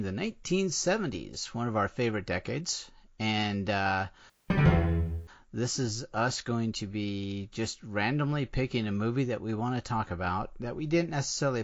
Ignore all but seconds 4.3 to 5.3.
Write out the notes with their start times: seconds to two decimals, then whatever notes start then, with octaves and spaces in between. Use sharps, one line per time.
4.50 G3
4.58 D3
4.65 E2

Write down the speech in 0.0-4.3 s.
the 1970s, one of our favorite decades. And uh,